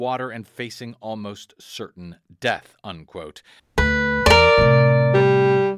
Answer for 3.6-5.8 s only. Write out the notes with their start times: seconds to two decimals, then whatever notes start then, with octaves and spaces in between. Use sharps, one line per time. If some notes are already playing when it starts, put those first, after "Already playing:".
3.78 D2 B4
4.26 E2 A#4 D5
4.58 A2 C3
5.14 G3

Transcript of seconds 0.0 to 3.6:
water and facing almost certain death, unquote,